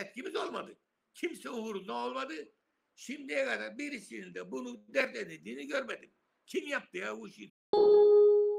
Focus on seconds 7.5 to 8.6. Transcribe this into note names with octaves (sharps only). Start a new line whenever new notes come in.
G#4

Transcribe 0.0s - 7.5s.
etkimiz olmadı. Kimse umurunda olmadı. Şimdiye kadar birisinin de bunu dert edildiğini görmedim. Kim yaptı ya bu işi